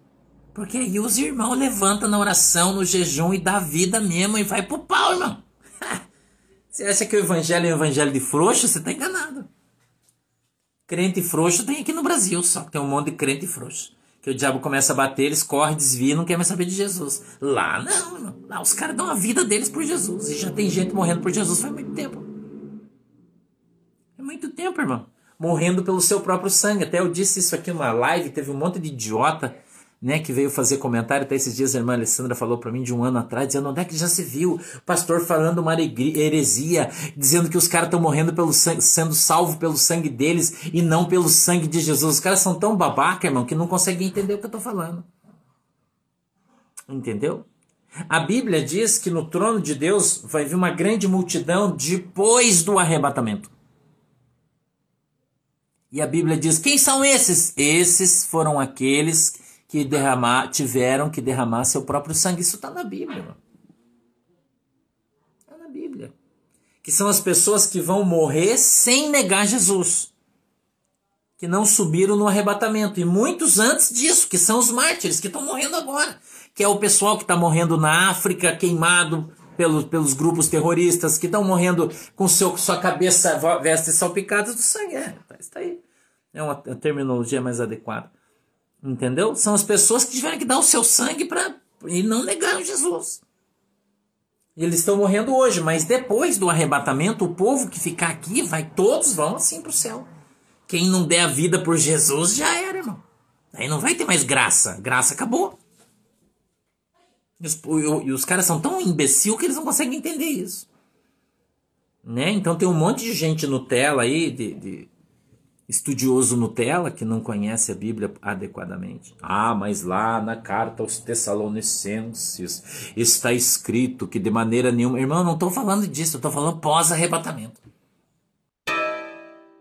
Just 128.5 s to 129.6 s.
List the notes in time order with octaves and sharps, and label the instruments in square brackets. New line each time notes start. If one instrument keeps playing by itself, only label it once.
[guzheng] E4 G4 D5 D#5 A5